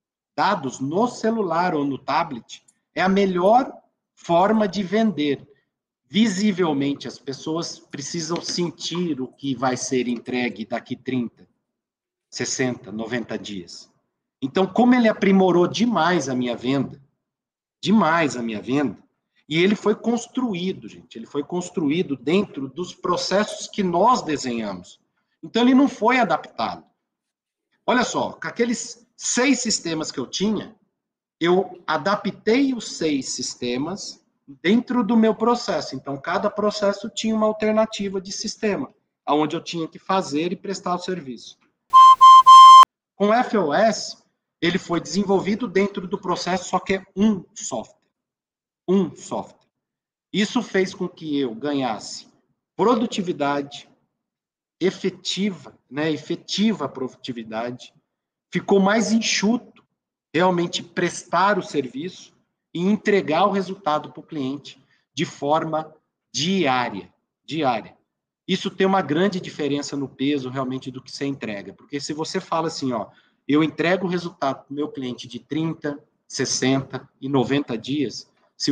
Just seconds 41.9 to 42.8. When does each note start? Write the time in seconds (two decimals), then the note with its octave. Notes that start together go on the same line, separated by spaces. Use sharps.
41.94 C6
42.21 C6
42.46 C6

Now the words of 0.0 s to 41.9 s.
dados no celular ou no tablet, é a melhor forma de vender visivelmente as pessoas precisam sentir o que vai ser entregue daqui 30, 60, 90 dias. Então, como ele aprimorou demais a minha venda, demais a minha venda, e ele foi construído, gente, ele foi construído dentro dos processos que nós desenhamos. Então, ele não foi adaptado. Olha só, com aqueles seis sistemas que eu tinha, eu adaptei os seis sistemas dentro do meu processo. Então, cada processo tinha uma alternativa de sistema, aonde eu tinha que fazer e prestar o serviço.